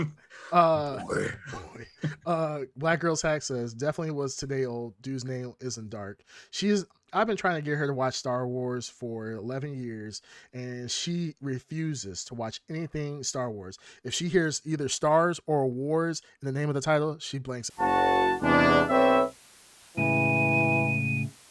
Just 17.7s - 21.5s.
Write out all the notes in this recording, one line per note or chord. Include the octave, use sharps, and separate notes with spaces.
F#1 F#4 A5
E2 C3 G#3 D4
B1 C4 B4 C#5 D5 E5
A2 C#3 E3 G#3 D#7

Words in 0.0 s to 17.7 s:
uh, boy. Uh, Black Girls Hack says definitely was today old. Dude's name isn't dark. She's. I've been trying to get her to watch Star Wars for 11 years, and she refuses to watch anything Star Wars. If she hears either stars or wars in the name of the title, she blanks